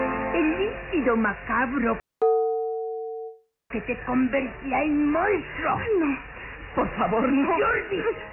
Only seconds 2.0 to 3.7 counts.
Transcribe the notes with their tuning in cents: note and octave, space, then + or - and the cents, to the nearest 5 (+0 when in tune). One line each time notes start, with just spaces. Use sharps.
A4 +35 F#5 +0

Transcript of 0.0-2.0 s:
el líquido macabro